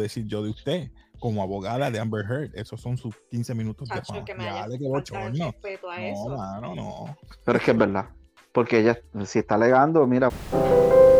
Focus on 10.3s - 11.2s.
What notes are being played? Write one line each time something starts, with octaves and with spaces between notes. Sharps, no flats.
F#2 C#3 E3 G3 C4
B4
C5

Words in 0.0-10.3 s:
decir yo de usted, como abogada de Amber Heard, esos son sus 15 minutos de fama. que me Ya, de bochorno. a No, eso. mano, no. Pero es que es verdad. Porque ella, si está alegando, mira,